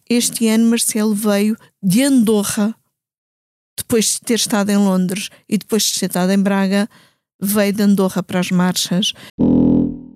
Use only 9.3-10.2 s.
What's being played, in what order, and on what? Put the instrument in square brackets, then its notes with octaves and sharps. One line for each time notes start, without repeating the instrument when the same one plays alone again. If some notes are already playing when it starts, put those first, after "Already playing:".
[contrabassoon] E1